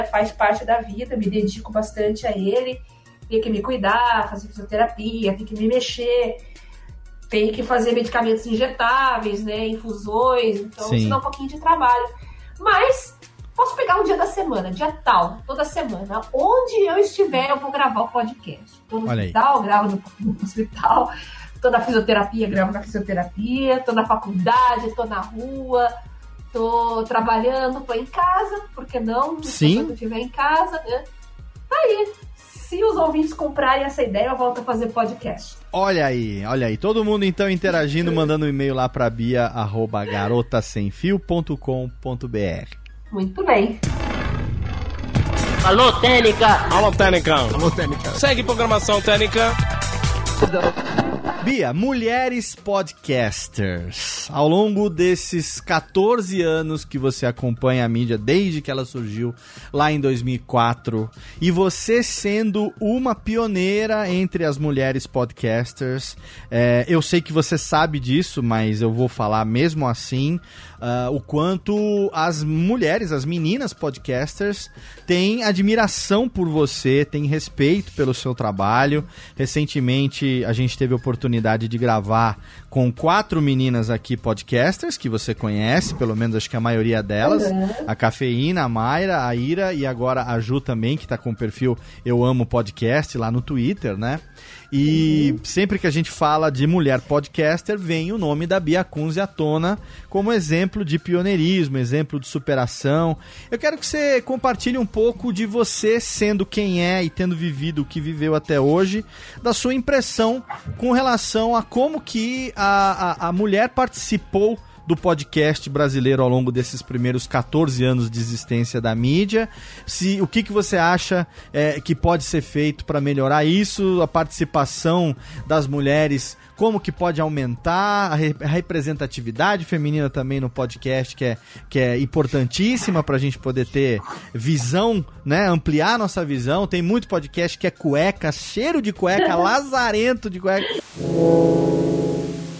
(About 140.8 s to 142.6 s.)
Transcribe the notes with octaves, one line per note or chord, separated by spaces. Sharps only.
B1 F2 C#3 E3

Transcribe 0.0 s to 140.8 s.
Faz parte da vida, me dedico bastante a ele. Tem que me cuidar, fazer fisioterapia, tem que me mexer, tem que fazer medicamentos injetáveis, né? Infusões, então Sim. isso dá um pouquinho de trabalho. Mas Posso pegar um dia da semana, dia tal, toda semana. Onde eu estiver, eu vou gravar o podcast. Tô no Olha hospital, aí. gravo no, no, hospital. Tô na fisioterapia, gravo na fisioterapia, tô na faculdade, tô na rua, tô trabalhando, tô em casa, por que não? Sim. Quando eu estiver em casa, né? Tá aí. Se os ouvintes comprarem essa ideia, eu volto a fazer podcast. Olha aí, olha aí. Todo mundo então interagindo, mandando um e-mail lá pra bia, arroba garotasemfio.com.br. Muito bem. Alô, Técnica! Alô, Técnica. Alô, Técnica. Segue programação Técnica. Bia, mulheres podcasters. Ao longo desses 14 anos que você acompanha a mídia, desde que ela surgiu lá em 2004, e você sendo uma pioneira entre as mulheres podcasters, é, eu sei que você sabe disso, mas eu vou falar mesmo assim. Uh, o quanto as mulheres, as meninas podcasters, têm admiração por você, têm respeito pelo seu trabalho. Recentemente a gente teve a oportunidade de gravar com quatro meninas aqui podcasters que você conhece, pelo menos acho que a maioria delas. Uhum. A Cafeína, a Mayra, a Ira e agora a Ju também, que está com o perfil Eu Amo Podcast lá no Twitter, né? E sempre que a gente fala de mulher podcaster, vem o nome da Bia Kunze à tona como exemplo de pioneirismo, exemplo de superação. Eu quero que você compartilhe um pouco de você sendo quem é e tendo vivido o que viveu até hoje, da sua impressão com relação a como que a, a, a mulher participou do podcast brasileiro ao longo desses primeiros 14 anos de existência da mídia. Se o que, que você acha é, que pode ser feito para melhorar isso, a participação das mulheres, como que pode aumentar a, re- a representatividade feminina também no podcast, que é, que é importantíssima para a gente poder ter visão, né, ampliar nossa visão. Tem muito podcast que é cueca, cheiro de cueca, lazarento de cueca.